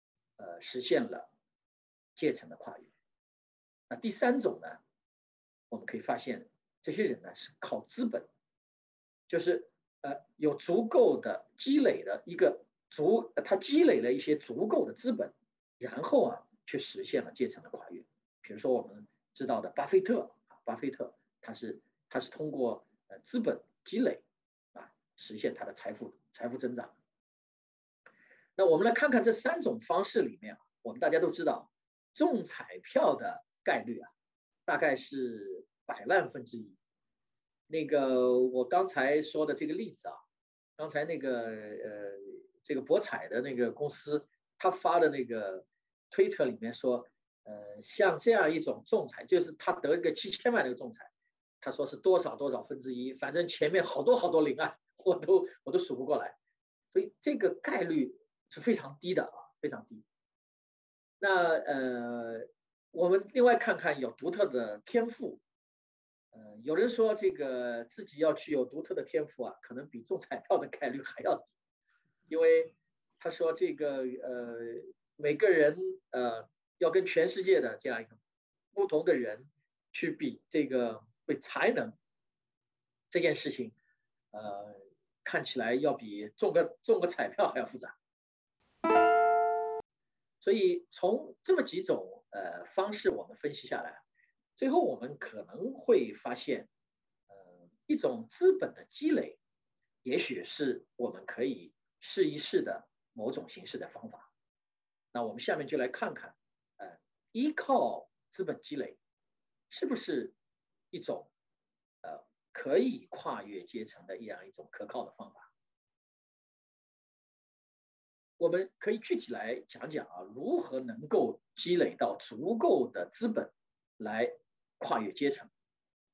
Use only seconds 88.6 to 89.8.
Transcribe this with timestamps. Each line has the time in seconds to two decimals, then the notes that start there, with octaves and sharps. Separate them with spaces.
88.84 E4
88.89 A4
88.95 F5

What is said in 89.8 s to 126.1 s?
所以从这么几种呃方式我们分析下来，最后我们可能会发现，呃，一种资本的积累，也许是我们可以试一试的某种形式的方法。那我们下面就来看看，呃，依靠资本积累是不是一种呃。可以跨越阶层的一样一种可靠的方法，我们可以具体来讲讲啊，如何能够积累到足够的资本来跨越阶层。